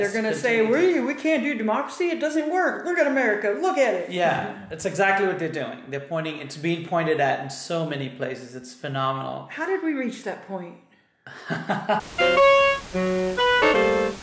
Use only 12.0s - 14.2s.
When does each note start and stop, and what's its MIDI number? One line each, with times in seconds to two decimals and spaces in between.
12.19 12.36 54
12.19 12.36 60
12.19 12.36 65
12.19 12.36 72
12.19 12.36 77
12.37 12.74 73
12.94 13.31 54
13.38 13.60 71
13.62 13.71 62
13.62 13.71 63
13.62 13.71 69
13.62 13.71 72
13.62 13.71 73
13.74 14.07 55
13.74 14.07 57
13.74 14.07 58
13.74 14.07 69
13.74 14.07 72